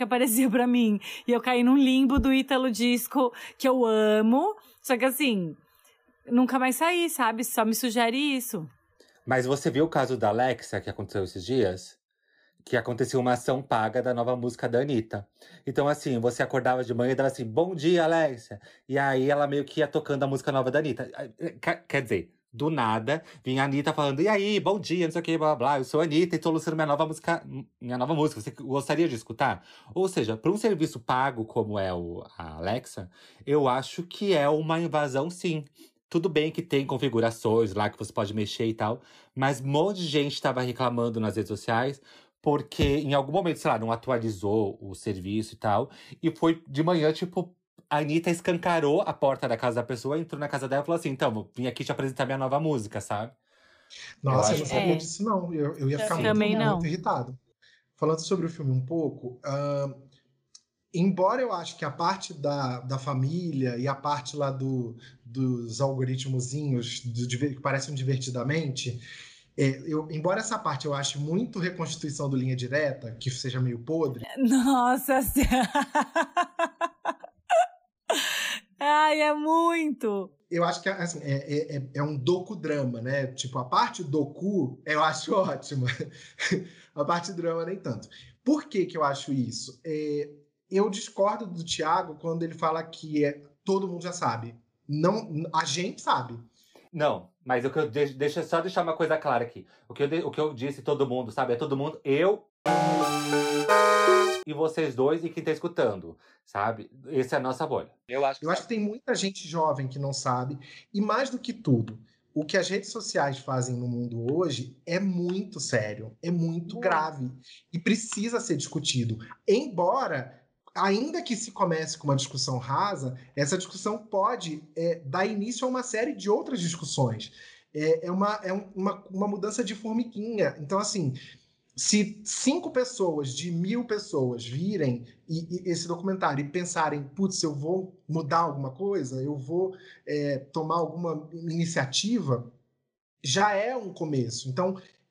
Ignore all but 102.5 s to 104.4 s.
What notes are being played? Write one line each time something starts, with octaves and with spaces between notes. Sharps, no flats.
D#3 F3 D5 F#5 G#5
D3 G5 D6 E6
A4 F#6
G#3 B4 D#5 G5 A5 G6
F#4